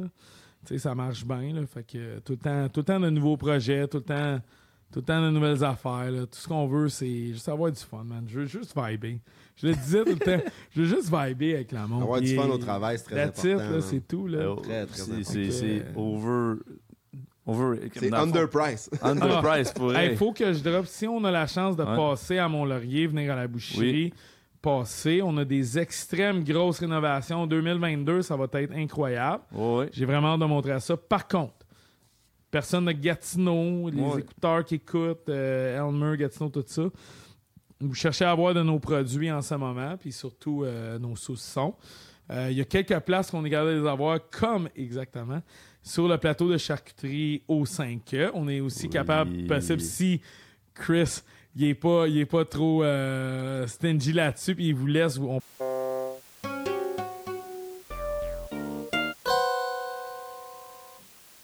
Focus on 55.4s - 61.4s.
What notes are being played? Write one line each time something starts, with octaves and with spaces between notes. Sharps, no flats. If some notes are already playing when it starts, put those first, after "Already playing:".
C3
C#4
C#4 F#4 G4
F#4
F#4
F1 D5
F1
D2 A#4
D#2 F5
B4 C5 F#5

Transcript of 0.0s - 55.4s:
là. Tu sais, ça marche bien. Là, fait que tout le temps, tout le temps de nouveaux projets, tout le temps, tout le temps de nouvelles affaires. là. Tout ce qu'on veut, c'est juste avoir du fun, man. Je veux juste vibrer. Je le disais tout le temps. Je veux juste vibrer avec la monde. Avoir du fun au travail, c'est très it, important. là, man. c'est tout. Là. Euh, Très, très c'est- important. c'est over. Over. C'est underprice. Underprice pour Ah. Hey, vrai. faut que je drop. Si on a la chance de Ouais. passer à Mont-Laurier, venir à la boucherie, on a des extrêmes grosses rénovations. 2022, ça va être incroyable. J'ai vraiment hâte de montrer ça. Par contre, personne de Gatineau, les écouteurs qui écoutent, euh, Elmer, Gatineau, tout ça. Vous cherchez à avoir de nos produits en ce moment, puis surtout euh, nos saucissons. Euh, Il y a quelques places qu'on est capable de les avoir, comme exactement, sur le plateau de charcuterie au 5E. On est aussi Oui. capable, possible, si Chris, il est pas, il est pas trop euh, stingy là-dessus, puis il vous laisse, on